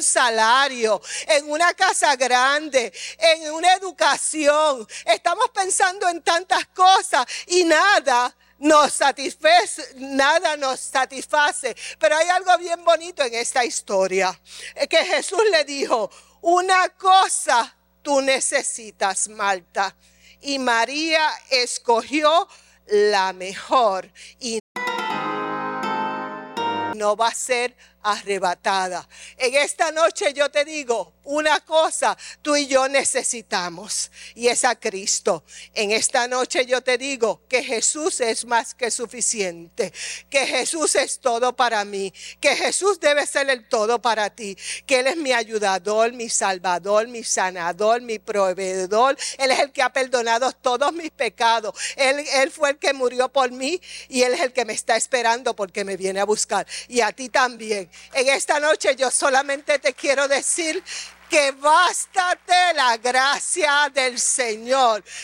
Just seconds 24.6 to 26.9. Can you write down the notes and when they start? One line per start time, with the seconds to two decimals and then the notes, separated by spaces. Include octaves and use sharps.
24.76 B4
24.87 A#4
24.98 A4
25.10 D#3 G#3 C4 D#4 G#4
25.83 A4
26.56 G#2 E3 G3 A#3 D#4 A#4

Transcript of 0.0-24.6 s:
salario, en una casa grande, en una educación. Estamos pensando en tantas cosas y nada nos satisface, nada nos satisface. Pero hay algo bien bonito en esta historia. Es que Jesús le dijo, una cosa tú necesitas, Marta. Y María escogió la mejor y